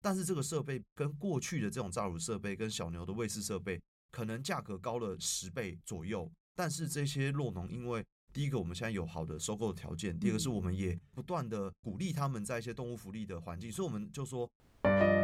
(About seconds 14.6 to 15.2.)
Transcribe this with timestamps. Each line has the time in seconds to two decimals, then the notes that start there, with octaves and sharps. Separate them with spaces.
14.85 G2 D5
15.00 F3 D#5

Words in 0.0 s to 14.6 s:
但是这个设备跟过去的这种榨乳设备跟小牛的喂饲设备。可能价格高了十倍左右，但是这些洛农，因为第一个我们现在有好的收购的条件，第二个是我们也不断的鼓励他们在一些动物福利的环境，所以我们就说。